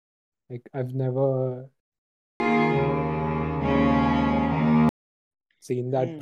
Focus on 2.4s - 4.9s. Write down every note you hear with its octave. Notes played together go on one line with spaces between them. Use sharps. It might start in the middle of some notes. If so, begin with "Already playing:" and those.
Already playing: D#3 A#3 F4 G#4
D#2 C#3 A#3
D#2 C#3 F3 G#3 C#4
D#2 D#3 A#3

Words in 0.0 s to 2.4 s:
Like I've never